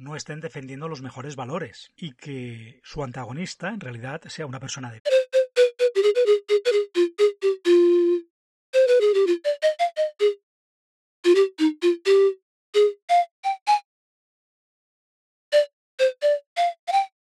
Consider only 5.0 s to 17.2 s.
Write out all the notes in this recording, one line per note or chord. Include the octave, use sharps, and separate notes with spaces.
D5
C5
C5
B4
B4
G4
G#4
B4
G#4
G#4
B4
G#4
F4
G#4
G4
F4
C5
B4
G#4
G4
F4
D5
D#5
F5
D#5
G#4
F4
G4
D#4
F4
G4
G#4
F5
G5
G#5
D5
C5
D5
F5
F5
G5